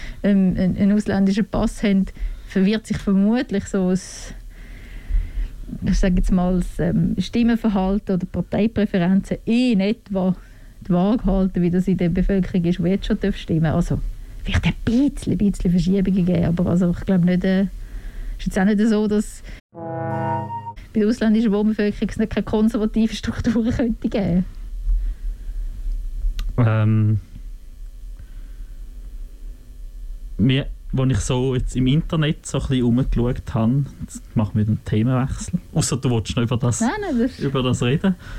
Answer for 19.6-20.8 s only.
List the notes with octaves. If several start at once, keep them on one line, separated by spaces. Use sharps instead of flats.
G#2 C3 E3
A#5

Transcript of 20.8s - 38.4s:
bei der ausländischen Wohnbevölkerung es nicht keine konservativen Strukturen könnte geben ähm, mir, als ich so jetzt im Internet so ein bisschen rumgeschaut habe, jetzt machen wir einen Themenwechsel, außer du wolltest noch über das, nein, nein, das über das reden.